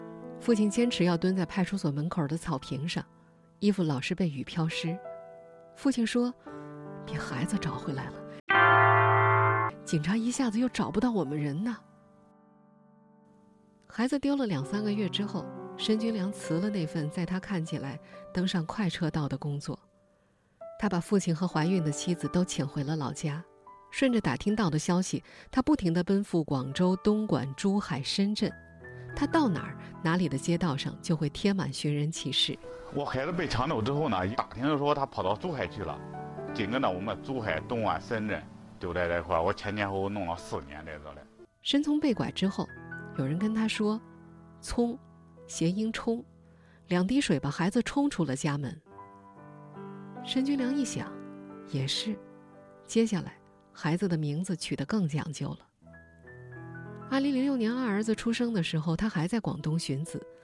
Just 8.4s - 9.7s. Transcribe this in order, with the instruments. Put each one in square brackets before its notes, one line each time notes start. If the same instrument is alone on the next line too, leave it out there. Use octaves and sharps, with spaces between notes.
[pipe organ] A2 [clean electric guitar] F4 G4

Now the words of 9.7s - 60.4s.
警察一下子又找不到我们人呢。”孩子丢了两三个月之后，申军良辞了那份在他看起来登上快车道的工作。他把父亲和怀孕的妻子都请回了老家。顺着打听到的消息，他不停地奔赴广州、东莞、珠海、深圳。他到哪儿，哪里的街道上就会贴满寻人启事。我孩子被抢走之后呢，一打听说他跑到珠海去了。紧跟着，我们珠海、东莞、深圳丢在这块，我前前后后弄了四年在这里。申聪被拐之后。有人跟他说：“聪，谐音冲，两滴水把孩子冲出了家门。”申军良一想，也是，接下来孩子的名字取得更讲究了。二零零六年二儿子出生的时候，他还在广东寻子，